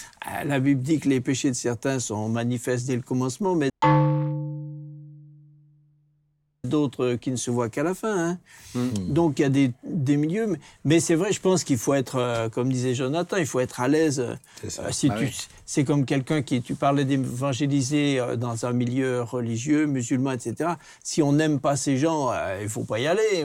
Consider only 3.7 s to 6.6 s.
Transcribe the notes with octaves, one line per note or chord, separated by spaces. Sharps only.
D3 D#4 A5